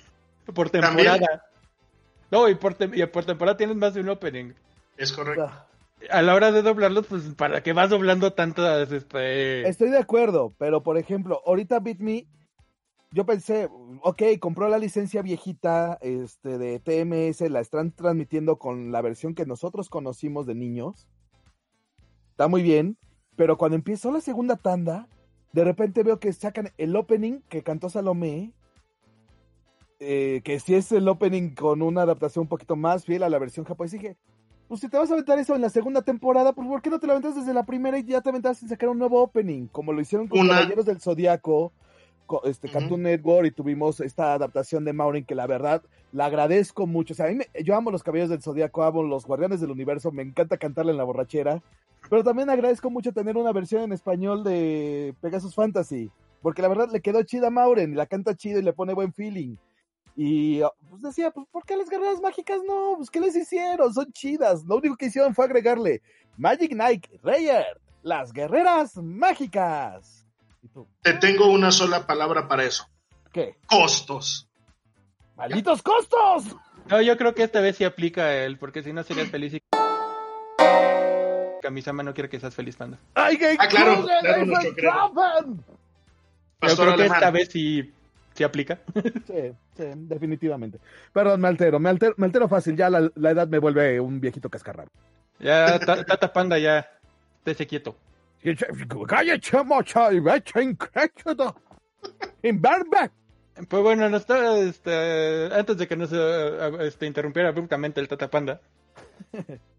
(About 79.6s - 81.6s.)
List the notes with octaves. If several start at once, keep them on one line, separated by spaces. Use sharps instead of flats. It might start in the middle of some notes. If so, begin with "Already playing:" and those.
A4
F#3 C4 D#4 D#5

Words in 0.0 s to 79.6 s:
por temporada. No, y por, tem- y por temporada tienen más de un opening. Es correcto. A la hora de doblarlos, pues para que vas doblando tantas este Estoy de acuerdo, pero por ejemplo, ahorita Beat Me, yo pensé, ok, compró la licencia viejita este, de TMS, la están transmitiendo con la versión que nosotros conocimos de niños. Está muy bien, pero cuando empezó la segunda tanda, de repente veo que sacan el opening que cantó Salomé, eh, que si es el opening con una adaptación un poquito más fiel a la versión japonesa. Dije, pues si te vas a aventar eso en la segunda temporada, pues ¿por qué no te lo aventas desde la primera y ya te aventas en sacar un nuevo opening? Como lo hicieron con Una- Caballeros del Zodiaco, co- este. Cartoon Network, y tuvimos esta adaptación de Maureen que la verdad la agradezco mucho. O sea, a mí me- yo amo los Caballeros del Zodiaco, amo los Guardianes del Universo, me encanta cantarle en la borrachera. Pero también agradezco mucho tener una versión en español de Pegasus Fantasy. Porque la verdad le quedó chida a Mauren, la canta chido y le pone buen feeling. Y ah, pues decía, pues ¿por qué las guerreras mágicas no? Pues ¿qué les hicieron? Son chidas. Lo único que hicieron fue agregarle Magic Knight, Rayer, las guerreras mágicas. ¿Y tú? Te tengo una sola palabra para eso. ¿Qué? Costos. ¡Malditos costos! No, yo creo que esta vez sí aplica él, porque si no serías feliz y